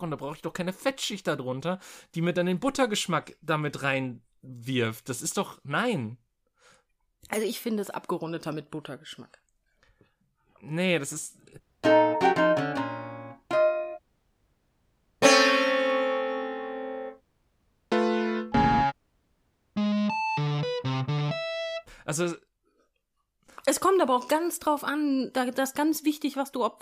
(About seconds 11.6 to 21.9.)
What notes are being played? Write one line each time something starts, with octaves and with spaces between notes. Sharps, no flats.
A#2 D#4 A4
F#3 F#4 G4 F#5 G5
F3 D#4
D3 C#4
A#2 C#4
F4 D#5
A3 C4 C#4
A3 F4 B4
E1 A1 C#3 A#3 G#5
G#3
A5
D3
B4
C3
D3
E5